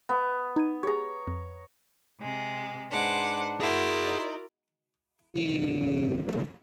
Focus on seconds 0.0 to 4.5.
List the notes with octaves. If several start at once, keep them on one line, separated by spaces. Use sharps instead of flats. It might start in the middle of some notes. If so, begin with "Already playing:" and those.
B3
D#4 G#6 D#7
G4 G#4 C#5 A#5
F2
C3 G#3
G#2 G#3 D4 B4 C5 F#5 D6
E4 F#4 G#4 A#4 D5 F#5 C6
D#4